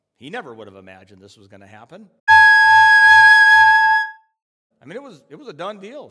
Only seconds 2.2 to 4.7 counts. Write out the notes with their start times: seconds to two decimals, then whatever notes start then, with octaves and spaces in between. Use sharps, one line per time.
2.28 A5 G#6